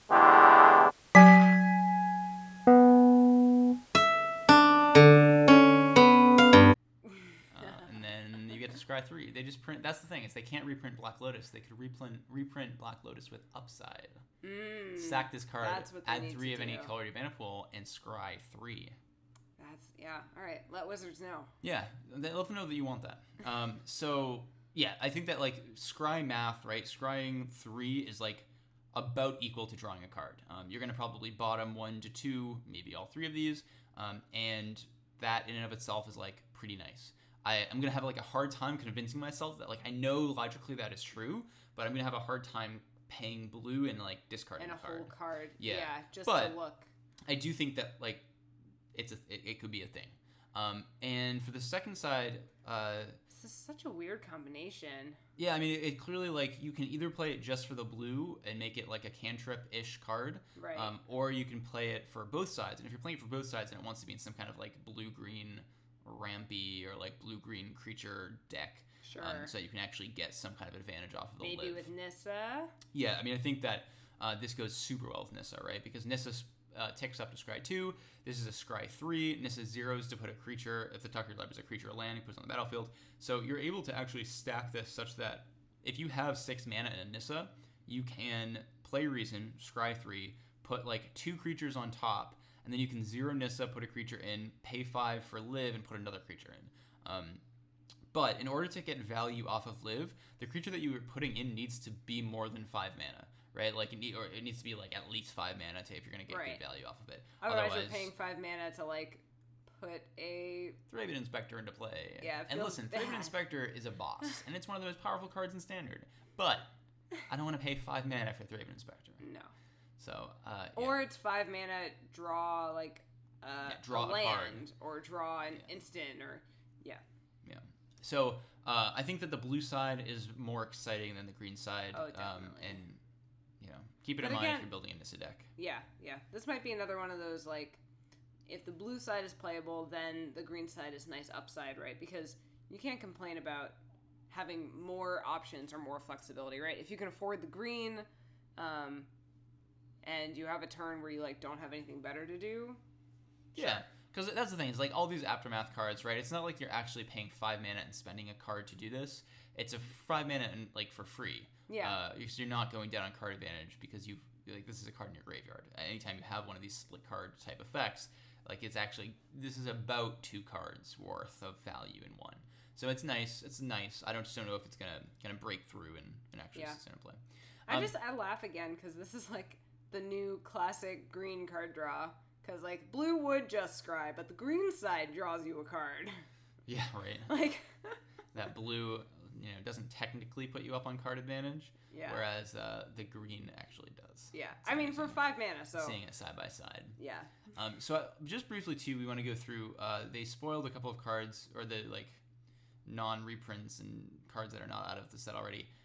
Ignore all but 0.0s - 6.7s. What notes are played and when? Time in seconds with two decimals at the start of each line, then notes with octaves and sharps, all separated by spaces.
0.11 E2 A2 D3 G#3 E4 G4
1.15 F#3 G#5 B6
2.67 B3
3.95 E5
4.49 D4
4.95 D3
5.48 C#4
5.96 B3
6.38 F5
6.53 G2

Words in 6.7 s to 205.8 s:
Uh, and then you get to scry three. They just print. That's the thing is they can't reprint Black Lotus. They could reprint reprint Black Lotus with upside. Mm, Sack this card, add three to of any do. color to your mana pool, and scry three. That's yeah. All right, let wizards know. Yeah, let them know that you want that. Um, so yeah, I think that like scry math, right? Scrying three is like about equal to drawing a card. Um, you're gonna probably bottom one to two, maybe all three of these, um, and that in and of itself is like pretty nice. I, I'm gonna have like a hard time convincing myself that like I know logically that is true, but I'm gonna have a hard time paying blue and like discarding And a a card. whole card. Yeah, Yeah, just but- to look. I do think that like it's a it, it could be a thing. Um, and for the second side, uh, This is such a weird combination. yeah, I mean it, it clearly like you can either play it just for the blue and make it like a cantrip ish card, Right. Um, or you can play it for both sides. And if you're playing it for both sides and it wants to be in some kind of like blue green rampy or like blue green creature deck, Sure. um, so you can actually get some kind of advantage off of the Maybe live. with Nissa. Yeah, I mean, I think that uh, this goes super well with Nissa, right? Because Nissa uh, ticks up to Scry 2. This is a Scry 3. Nissa zeros to put a creature, if the Tucker Lab is a creature land, he puts on the battlefield. So you're able to actually stack this such that if you have six mana in a Nissa, you can play Reason, Scry 3, put like two creatures on top, and then you can zero Nissa, put a creature in, pay five for live, and put another creature in. Um, but in order to get value off of live, the creature that you are putting in needs to be more than five mana, right? Like, it need, or it needs to be like at least five mana to if you're gonna get Right. good value off of it. Otherwise, you're paying five mana to like put a Thraben Inspector into play. Yeah, and listen, bad. Thraben Inspector is a boss, and it's one of the most powerful cards in Standard. But I don't want to pay five mana for Thraben Inspector. no, So, uh, yeah. or it's five mana draw like uh, draw a a card. land or draw an instant or yeah. Yeah. So uh, I think that the blue side is more exciting than the green side. Oh, um, and you know, keep it But in mind if you're building a Nissa deck. Yeah, yeah. This might be another one of those like if the blue side is playable, then the green side is nice upside, right? Because you can't complain about having more options or more flexibility, right? If you can afford the green, um, and you have a turn where you like don't have anything better to do, Yeah. Because that's the thing. It's like all these aftermath cards, right? It's not like you're actually paying five mana and spending a card to do this. It's a five mana and like for free. Yeah. Uh, you're, so you're not going down on card advantage because you've like this is a card in your graveyard. Anytime you have one of these split card type effects, like it's actually this is about two cards worth of value in one. So it's nice. It's nice. I don't just don't know if it's gonna gonna break through and, and actually Yeah. stand play. I Um, just I laugh again because this is like the new classic green card draw. Because like blue would just scry, but the green side draws you a card. Yeah, right. like that blue you know doesn't technically put you up on card advantage Yeah. whereas uh, the green actually does. Yeah, It's I mean for five mana, so seeing it side by side. Yeah, um, so uh, just briefly too we want to go through uh, they spoiled a couple of cards or the like non-reprints and cards that are not out of the set already